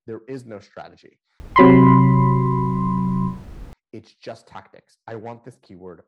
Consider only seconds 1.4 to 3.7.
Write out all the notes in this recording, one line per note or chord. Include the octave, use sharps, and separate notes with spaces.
C3 F#3 B5 C6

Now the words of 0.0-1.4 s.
There is no strategy.